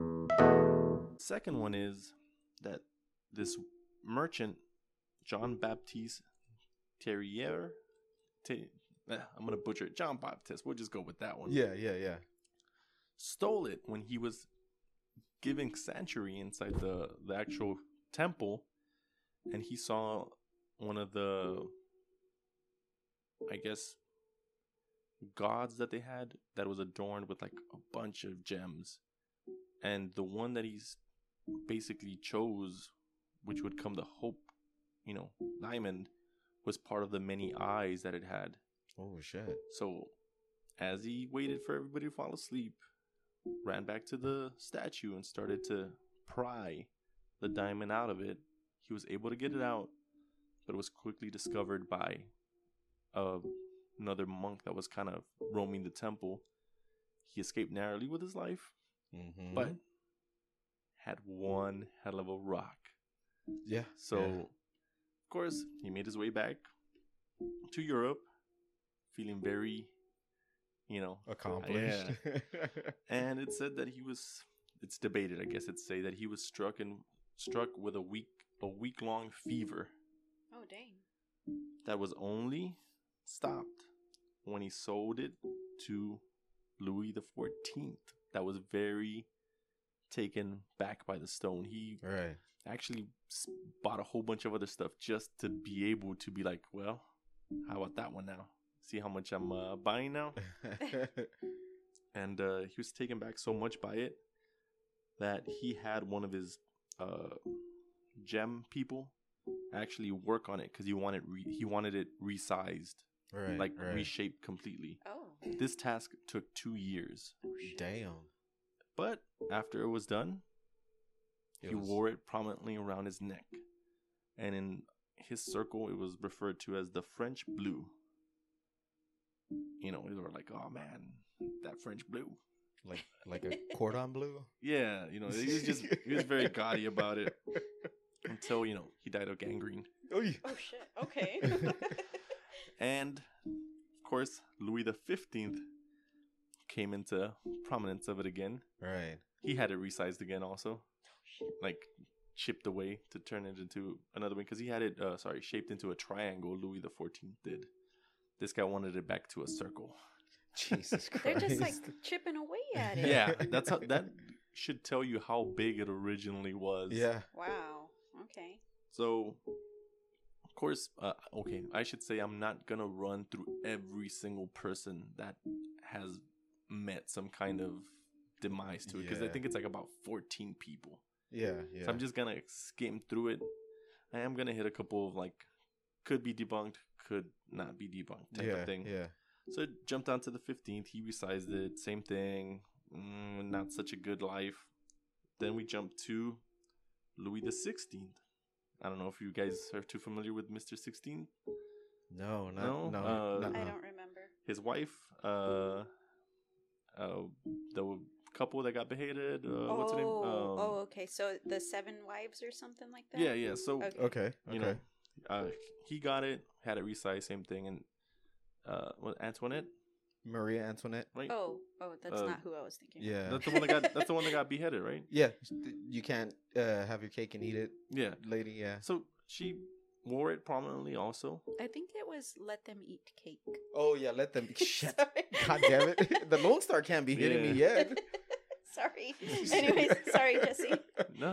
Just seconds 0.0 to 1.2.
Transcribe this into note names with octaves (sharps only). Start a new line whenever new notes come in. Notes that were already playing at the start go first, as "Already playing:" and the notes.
Already playing: E2
E5
E2 B2 A3 D#5 F#5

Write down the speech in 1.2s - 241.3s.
second one is that this merchant, John Baptiste Terrier, Te- eh, I'm going to butcher it, John Baptiste, we'll just go with that one, Yeah, yeah, yeah. Stole it when he was giving sanctuary inside the the actual temple, and he saw one of the, I guess, gods that they had that was adorned with like a bunch of gems, and the one that he's basically chose, which would come the hope, you know, diamond, was part of the many eyes that it had. Oh shit. So, as he waited for everybody to fall asleep, ran back to the statue and started to pry the diamond out of it. He was able to get it out, but it was quickly discovered by uh, another monk that was kind of roaming the temple. He escaped narrowly with his life, Mm-hmm. but had one hell of a rock. yeah. So, yeah. of course, he made his way back to Europe, feeling very, you know, accomplished. and it said that he was. It's debated, I guess it's say that he was struck and struck with a week a week long fever Oh dang. that was only stopped when he sold it to Louis the Fourteenth. That was very taken back by the stone. He right. actually bought a whole bunch of other stuff just to be able to be like, well, how about that one now? See how much I'm uh, buying now? And uh, he was taken back so much by it that he had one of his uh, gem people actually work on it because he wanted re- he wanted it resized, right. like right. reshaped completely. Oh. This task took two years, oh. Damn. but after it was done, It he was- wore it prominently around his neck, and in his circle, it was referred to as the French blue. You know, they were like, "Oh man, that French blue." like like a cordon bleu. Yeah, you know, he was just he was very gaudy about it until you know he died of gangrene, Oh, yeah. Oh shit. Okay. and of course Louis the Fifteenth came into prominence of it again. Right. He had it resized again, also, like chipped away to turn it into another one because he had it, uh, sorry, shaped into a triangle. Louis the Fourteenth did. This guy wanted it back to a circle. Jesus Christ. They're just like chipping away at it. Yeah, that's how that should tell you how big it originally was. yeah. Wow. Okay. So, of course, uh, okay, I should say I'm not gonna run through every single person that has met some kind of demise to it because I think it's like about 14 people. Yeah. Yeah. So I'm just gonna skim through it. I am gonna hit a couple of like could be debunked, could not be debunked type yeah, of thing. Yeah. So it jumped down to the 15th. He resized it. Same thing. Mm, not such a good life. Then we jumped to Louis the 16th. I don't know if you guys are too familiar with Mr. 16. No, not, No? no. Uh, nuh-uh. I don't remember. His wife, uh, uh, the couple that got beheaded. Uh, oh, what's her name? Um, oh, okay. So the seven wives or something like that. Yeah, yeah. So Okay. Okay. Okay. know, uh, he got it, had it resized, same thing, and uh, what, Antoinette, Maria Antoinette. right? Oh, oh, that's Uh, not who I was thinking. Yeah. That's the one that got. That's the one that got beheaded, right? yeah. You can't uh, have your cake and eat it, Yeah. lady. Yeah. So she wore it prominently also. I think it was let them eat cake. Oh yeah. Let them. Shit. Sorry. God damn it. the Lone Star can't be hitting me yet. Sorry. Anyways, sorry, Jesse. No,